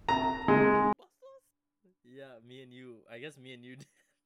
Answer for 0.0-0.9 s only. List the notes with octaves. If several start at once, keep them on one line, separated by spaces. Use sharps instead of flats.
A#5
G#3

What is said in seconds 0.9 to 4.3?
bustus? yeah, me and you. I guess me and you. Did.